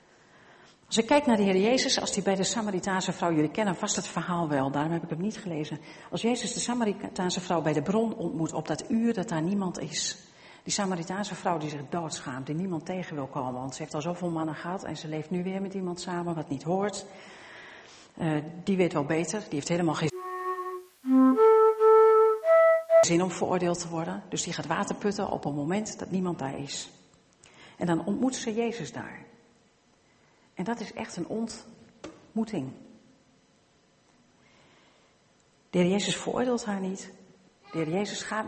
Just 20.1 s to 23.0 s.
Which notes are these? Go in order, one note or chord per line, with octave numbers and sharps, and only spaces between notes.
F#4
C4
A4
A4
E5
E5